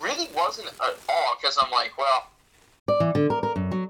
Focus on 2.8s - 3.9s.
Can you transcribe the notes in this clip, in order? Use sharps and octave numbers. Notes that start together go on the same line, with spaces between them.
D5
E3
D3
A#4
A#4
F#2
F#3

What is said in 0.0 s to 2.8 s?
really wasn't at all because I'm like, well,